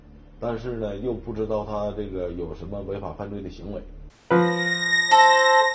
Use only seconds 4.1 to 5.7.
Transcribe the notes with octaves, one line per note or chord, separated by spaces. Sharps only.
F3 B4 A#6
A4 C5